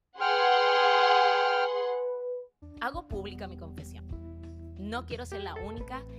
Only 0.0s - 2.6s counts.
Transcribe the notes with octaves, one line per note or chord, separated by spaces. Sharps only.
G#4 B4 F#5 G5 C6 F6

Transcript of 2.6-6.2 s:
Hago pública mi confesión. No quiero ser la única